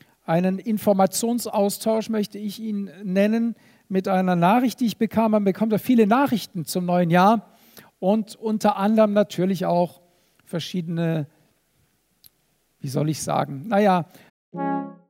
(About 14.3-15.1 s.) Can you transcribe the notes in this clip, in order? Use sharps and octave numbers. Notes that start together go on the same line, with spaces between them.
F3 G#3 C#4